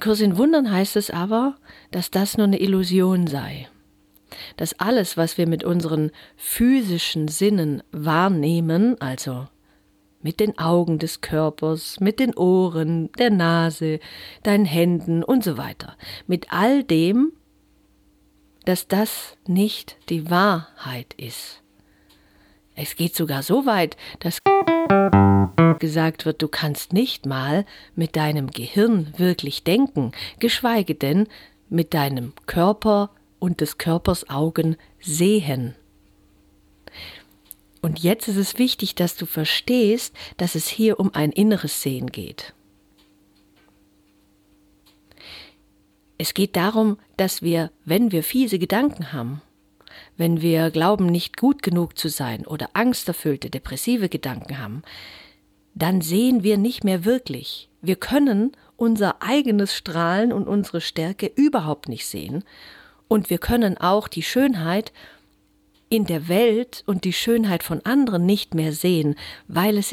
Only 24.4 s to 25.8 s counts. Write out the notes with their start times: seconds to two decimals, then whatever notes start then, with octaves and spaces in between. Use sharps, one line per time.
24.46 G4
24.67 E4
24.90 G3
25.13 G2
25.58 E3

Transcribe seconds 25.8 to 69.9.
gesagt wird, du kannst nicht mal mit deinem Gehirn wirklich denken, geschweige denn mit deinem Körper und des Körpers Augen sehen. Und jetzt ist es wichtig, dass du verstehst, dass es hier um ein inneres Sehen geht. Es geht darum, dass wir, wenn wir fiese Gedanken haben, wenn wir glauben, nicht gut genug zu sein oder angsterfüllte, depressive Gedanken haben, dann sehen wir nicht mehr wirklich. Wir können unser eigenes Strahlen und unsere Stärke überhaupt nicht sehen. Und wir können auch die Schönheit in der Welt und die Schönheit von anderen nicht mehr sehen, weil es